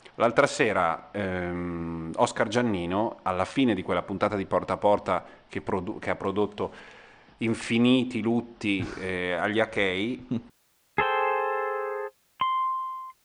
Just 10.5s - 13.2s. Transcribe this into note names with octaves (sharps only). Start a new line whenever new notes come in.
G#4 A4 C5 G5
C6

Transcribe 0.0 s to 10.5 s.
L'altra sera ehm, Oscar Giannino, alla fine di quella puntata di Porta a Porta che, produ- che ha prodotto infiniti lutti eh, agli Achei,